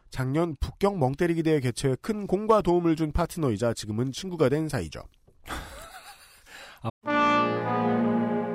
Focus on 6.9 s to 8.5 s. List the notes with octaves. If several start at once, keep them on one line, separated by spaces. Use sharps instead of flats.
A#2 F3 G#3 D4
B3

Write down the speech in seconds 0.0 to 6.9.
작년 북경 멍때리기 대회 개최에 큰 공과 도움을 준 파트너이자 지금은 친구가 된 사이죠. 아,